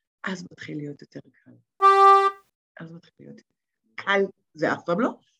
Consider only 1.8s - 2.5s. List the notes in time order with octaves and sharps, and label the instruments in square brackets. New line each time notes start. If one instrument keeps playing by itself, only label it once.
[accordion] G4